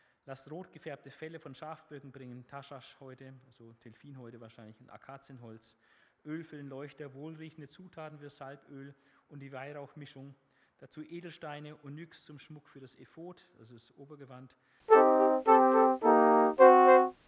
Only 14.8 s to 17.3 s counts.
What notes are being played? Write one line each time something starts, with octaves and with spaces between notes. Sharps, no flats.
C4 D#4 G4 A4
G4
C4 G4 A4
A4
A#3 D#4 G4 A4
C4 F#4 C5
C5